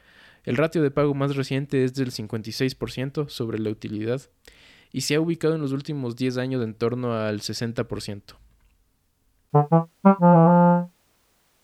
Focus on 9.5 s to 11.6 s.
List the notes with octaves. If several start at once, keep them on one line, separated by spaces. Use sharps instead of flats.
D3
E3
G3
F3
E3
F3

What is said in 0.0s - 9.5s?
El ratio de pago más reciente es del 56% sobre la utilidad y se ha ubicado en los últimos 10 años en torno al 60%.